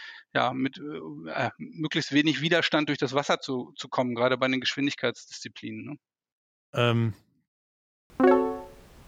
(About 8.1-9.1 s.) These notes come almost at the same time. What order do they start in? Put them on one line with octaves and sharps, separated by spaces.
C4 F#4 C#5 A4